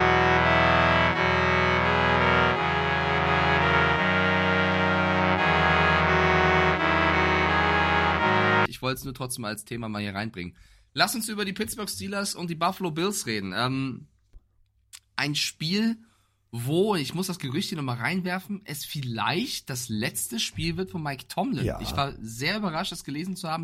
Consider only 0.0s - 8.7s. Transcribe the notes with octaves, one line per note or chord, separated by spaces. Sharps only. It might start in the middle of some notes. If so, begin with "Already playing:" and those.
Already playing: E2 B2 F#3 F#4
E4
E2 B2 F#3 F#4
G#4
A#4
E2 C#3 F#3 G#4
G#4
A#4
F#2 D#3 F#3
E2 D#3 F#3 G#4
F#4
E2 D#3 F#3 E4
F#4
G#4
G#2 D#3 F#3 A#4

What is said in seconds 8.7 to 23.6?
Ich wollte es nur trotzdem als Thema mal hier reinbringen. Lass uns über die Pittsburgh Steelers und die Buffalo Bills reden. Ähm, ein Spiel, wo, ich muss das Gerücht hier nochmal reinwerfen, es vielleicht das letzte Spiel wird von Mike Tomlin. Ja. Ich war sehr überrascht, das gelesen zu haben.